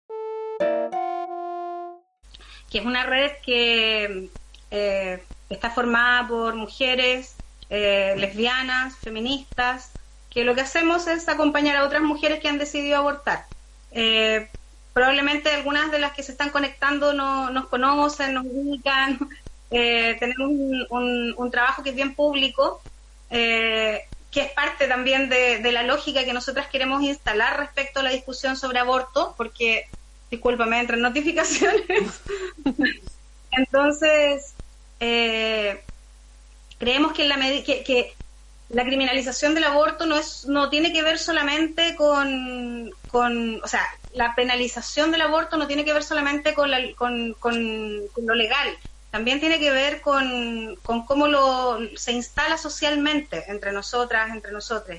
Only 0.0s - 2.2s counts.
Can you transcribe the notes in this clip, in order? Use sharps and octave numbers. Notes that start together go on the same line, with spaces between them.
A4
A#3 E4 D5
F4 F#5
F4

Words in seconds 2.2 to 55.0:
que es una red que eh, está formada por mujeres eh, lesbianas, feministas, que lo que hacemos es acompañar a otras mujeres que han decidido abortar. Eh, probablemente algunas de las que se están conectando no nos conocen, nos ubican. Eh, tenemos un, trabajo que es bien público, que es parte también de, la lógica que nosotras queremos instalar respecto a la discusión sobre aborto, porque, discúlpame, entran notificaciones. Entonces, creemos que la, que, que la criminalización del aborto no es no tiene que ver solamente con, con o sea la penalización del aborto no tiene que ver solamente con, la, con, con, lo legal. También tiene que ver con, con cómo lo se instala socialmente entre nosotras entre nosotros